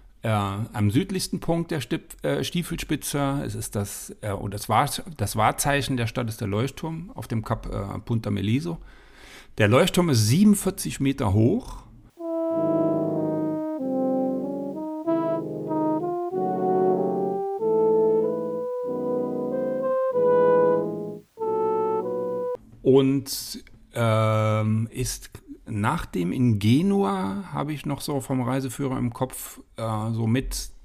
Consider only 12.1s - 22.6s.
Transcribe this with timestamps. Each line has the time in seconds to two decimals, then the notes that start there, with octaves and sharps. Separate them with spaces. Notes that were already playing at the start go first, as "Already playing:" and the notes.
12.20 E4
12.52 A1 G#2 D#3 F#3
13.15 D#4
13.79 F2 D3 G3 C4
14.42 C#4
14.74 D#4
15.05 F2 C3 D#3 G#3 E4
15.68 D#4
16.01 F4
16.32 D#2 C#3 F#3 A3 F#4
16.96 G4
17.59 G#2 E3 A3 A4
18.23 B4
18.86 F#2 D#3 G#3 B3
19.50 C5
19.81 C5
20.12 A#1 A2 E3 G#3 B4
21.40 B1 A#2 F#3 A4
22.04 B4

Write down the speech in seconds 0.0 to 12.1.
Äh, am südlichsten Punkt der Stip, äh, Stiefelspitze. Es ist das, äh, und das, Wahr, das Wahrzeichen der Stadt ist der Leuchtturm auf dem Kap äh, Punta Meliso. Der Leuchtturm ist 47 Meter hoch